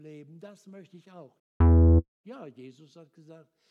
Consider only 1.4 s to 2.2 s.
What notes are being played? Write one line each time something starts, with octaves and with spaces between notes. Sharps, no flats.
E2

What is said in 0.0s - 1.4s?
Leben? Das möchte ich auch.